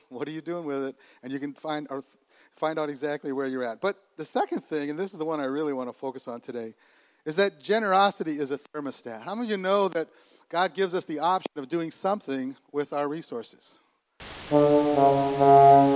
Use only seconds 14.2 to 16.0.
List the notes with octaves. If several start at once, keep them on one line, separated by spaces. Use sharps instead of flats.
D3
C#3
C#3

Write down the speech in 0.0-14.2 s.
What are you doing with it? And you can find, find out exactly where you're at. But the second thing, and this is the one I really want to focus on today, is that generosity is a thermostat. How many of you know that God gives us the option of doing something with our resources?